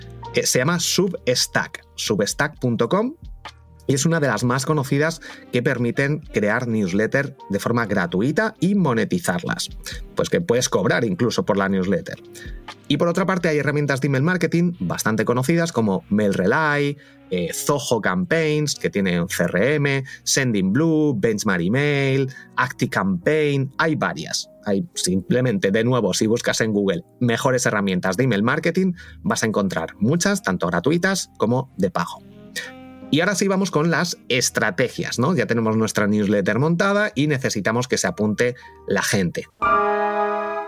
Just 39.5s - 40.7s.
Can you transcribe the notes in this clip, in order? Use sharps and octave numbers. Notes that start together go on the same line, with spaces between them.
G#3 E4 G#4 D6 D#6 F6